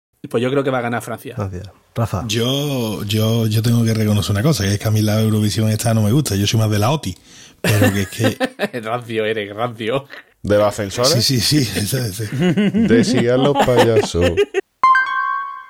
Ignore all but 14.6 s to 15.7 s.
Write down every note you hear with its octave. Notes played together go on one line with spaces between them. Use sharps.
C6
G6
C#6